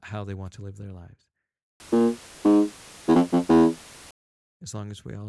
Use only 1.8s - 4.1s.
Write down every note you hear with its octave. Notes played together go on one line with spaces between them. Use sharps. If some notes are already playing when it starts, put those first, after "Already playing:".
A#2
G#2
E2
F2
F2
E2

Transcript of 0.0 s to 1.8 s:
how they want to live their lives,